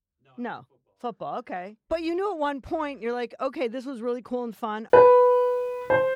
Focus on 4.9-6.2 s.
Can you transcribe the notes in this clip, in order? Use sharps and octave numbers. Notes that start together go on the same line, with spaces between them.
B4
C5